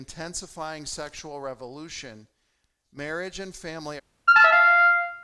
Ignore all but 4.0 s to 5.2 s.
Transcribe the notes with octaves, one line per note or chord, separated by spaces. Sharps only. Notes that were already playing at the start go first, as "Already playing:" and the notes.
F6
A5
E5
F5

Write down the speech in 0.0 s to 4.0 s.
intensifying sexual revolution, marriage and family